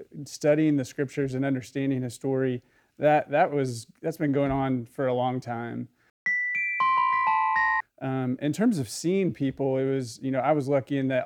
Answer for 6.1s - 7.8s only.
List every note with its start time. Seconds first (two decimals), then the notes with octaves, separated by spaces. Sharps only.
6.26 B6
6.55 D7
6.80 C6
6.97 B5
7.13 B6
7.27 A5
7.56 A#6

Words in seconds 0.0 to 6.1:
studying the scriptures and understanding his story that that was that's been going on for a long time.